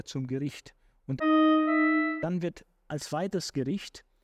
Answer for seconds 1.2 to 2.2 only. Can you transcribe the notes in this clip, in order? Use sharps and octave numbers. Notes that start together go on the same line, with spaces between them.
D#4 D#5
E5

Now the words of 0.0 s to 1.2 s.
zum Gericht. Und